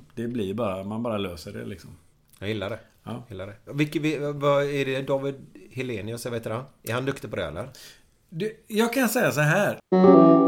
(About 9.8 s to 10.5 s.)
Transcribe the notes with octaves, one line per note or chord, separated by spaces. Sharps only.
F#3
C#4 G4
E3